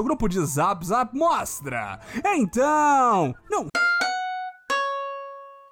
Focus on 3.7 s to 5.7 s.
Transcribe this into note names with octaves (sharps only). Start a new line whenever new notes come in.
F5
F#5
C#5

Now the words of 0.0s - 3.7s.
grupo de Zap Zap mostra. Então, não